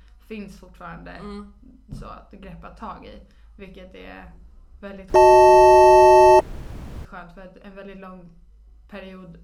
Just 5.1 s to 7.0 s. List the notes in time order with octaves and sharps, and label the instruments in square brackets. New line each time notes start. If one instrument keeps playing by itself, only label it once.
[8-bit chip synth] F#4 D#5 A5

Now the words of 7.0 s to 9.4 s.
skönt för att en väldigt lång period